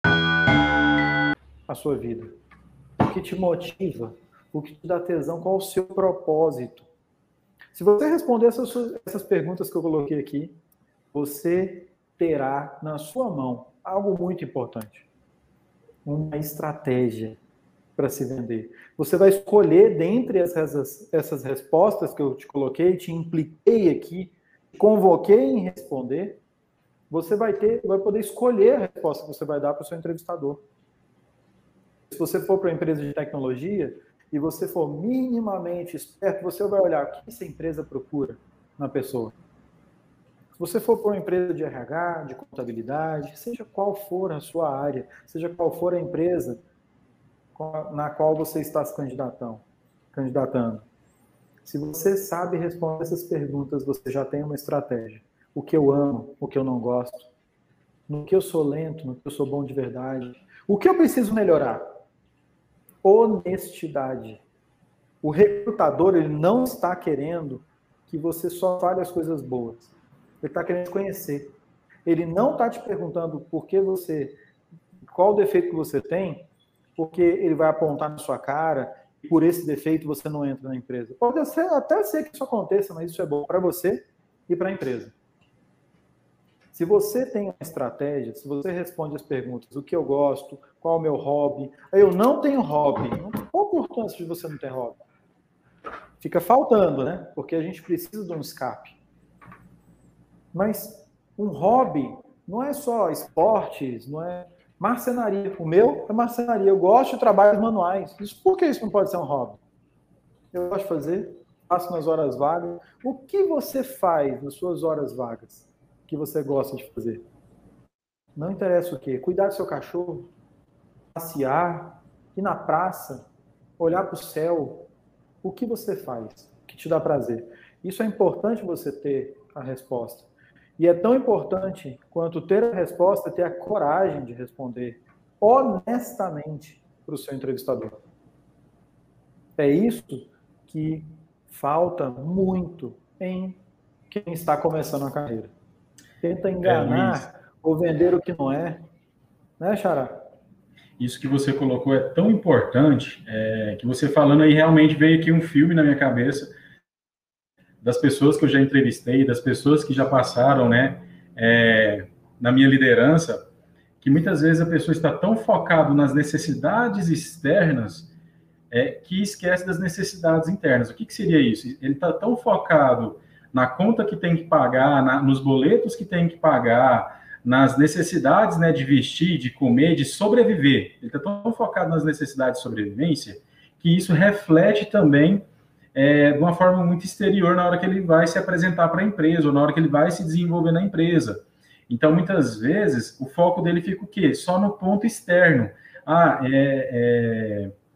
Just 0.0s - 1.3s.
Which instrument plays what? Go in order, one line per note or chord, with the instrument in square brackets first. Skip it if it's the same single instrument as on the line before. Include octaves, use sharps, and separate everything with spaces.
[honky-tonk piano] E2 [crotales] F#6
[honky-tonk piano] D2 C7
[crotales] B6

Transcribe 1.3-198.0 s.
a sua vida? O que te motiva? O que te dá tesão? Qual o seu propósito? Se você responder essas, essas perguntas que eu coloquei aqui, você terá na sua mão algo muito importante: uma estratégia para se vender. Você vai escolher dentre essas, essas respostas que eu te coloquei, te impliquei aqui, convoquei em responder, você vai ter, vai poder escolher a resposta que você vai dar para o seu entrevistador. Se você for para uma empresa de tecnologia e você for minimamente esperto, você vai olhar o que essa empresa procura na pessoa. Se você for para uma empresa de RH, de contabilidade, seja qual for a sua área, seja qual for a empresa, na qual você está se candidatando. candidatando. Se você sabe responder essas perguntas, você já tem uma estratégia. O que eu amo, o que eu não gosto, no que eu sou lento, no que eu sou bom de verdade, o que eu preciso melhorar? Honestidade. O recrutador ele não está querendo que você só fale as coisas boas. Ele está querendo te conhecer. Ele não está te perguntando por que você, qual o defeito que você tem, porque ele vai apontar na sua cara e por esse defeito você não entra na empresa. Pode ser, até ser que isso aconteça, mas isso é bom para você e para a empresa. Se você tem uma estratégia, se você responde as perguntas, o que eu gosto, qual é o meu hobby, eu não tenho hobby, qual a importância de você não ter hobby? Fica faltando, né? Porque a gente precisa de um escape. Mas um hobby não é só esportes, não é Marcenaria. O meu é marcenaria. Eu gosto de trabalhos manuais. Isso, por que isso não pode ser um hobby? Eu gosto de fazer, faço nas horas vagas. O que você faz nas suas horas vagas que você gosta de fazer? Não interessa o quê? Cuidar do seu cachorro, passear, ir na praça, olhar para o céu. O que você faz que te dá prazer? Isso é importante você ter a resposta. E é tão importante quanto ter a resposta, ter a coragem de responder honestamente para o seu entrevistador. É isso que falta muito em quem está começando a carreira. Tenta enganar é, ou vender o que não é. Né, Xará? Isso que você colocou é tão importante é, que você falando aí realmente veio aqui um filme na minha cabeça das pessoas que eu já entrevistei, das pessoas que já passaram, né, é, na minha liderança, que muitas vezes a pessoa está tão focado nas necessidades externas é, que esquece das necessidades internas. O que, que seria isso? Ele está tão focado na conta que tem que pagar, na, nos boletos que tem que pagar, nas necessidades né, de vestir, de comer, de sobreviver. Ele está tão focado nas necessidades de sobrevivência que isso reflete também é, de uma forma muito exterior na hora que ele vai se apresentar para a empresa, ou na hora que ele vai se desenvolver na empresa. Então, muitas vezes, o foco dele fica o quê? Só no ponto externo. Ah, é, é,